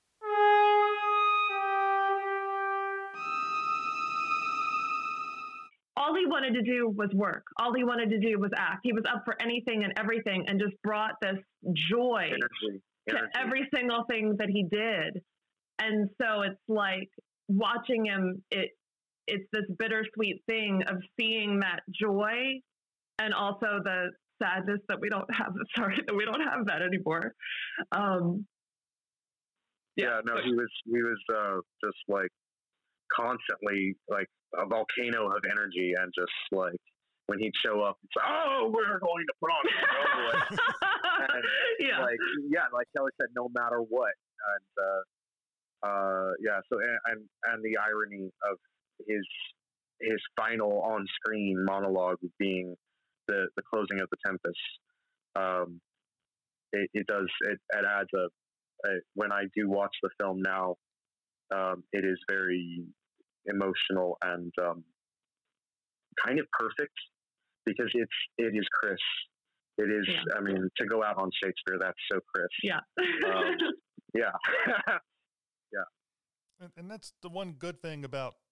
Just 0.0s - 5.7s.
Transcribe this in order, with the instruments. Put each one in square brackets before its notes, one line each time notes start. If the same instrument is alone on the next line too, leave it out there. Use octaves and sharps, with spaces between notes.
[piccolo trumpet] G#4
D#6
G4
G4
[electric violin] D#6 E6